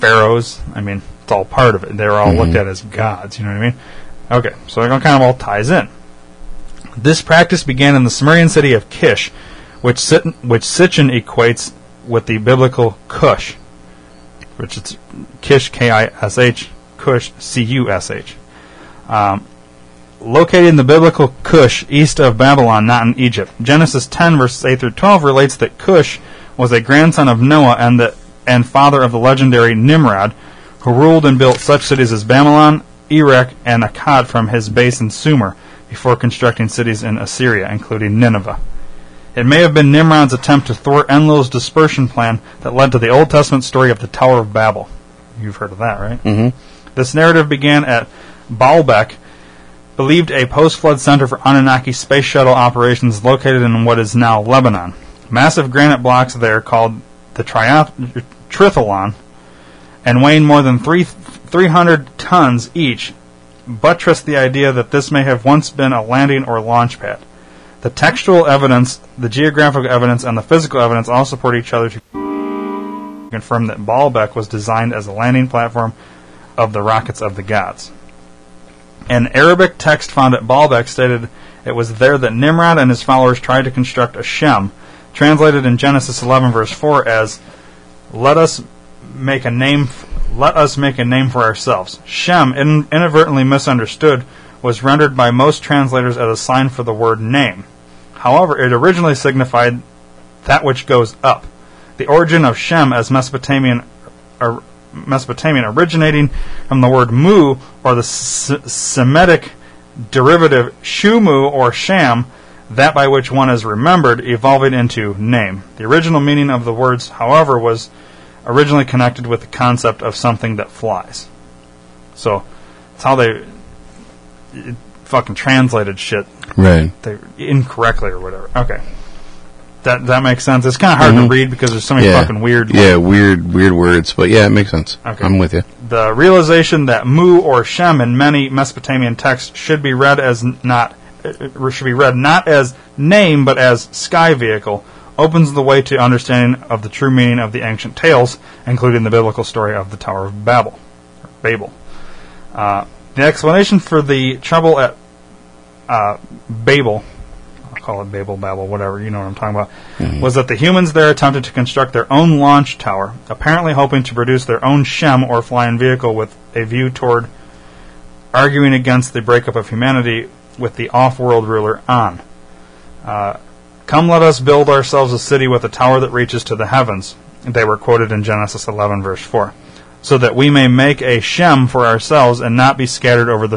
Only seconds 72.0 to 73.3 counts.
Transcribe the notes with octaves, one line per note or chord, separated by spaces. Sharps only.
G#3 A#3 D4 G4 B5